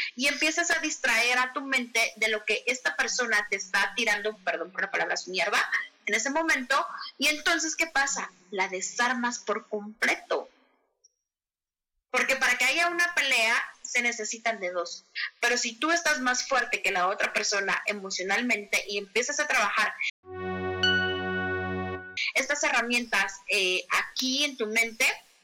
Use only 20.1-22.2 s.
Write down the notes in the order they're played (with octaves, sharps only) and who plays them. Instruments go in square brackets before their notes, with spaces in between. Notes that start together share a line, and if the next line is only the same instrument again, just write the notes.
[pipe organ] F#2 F#4
[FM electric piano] F#6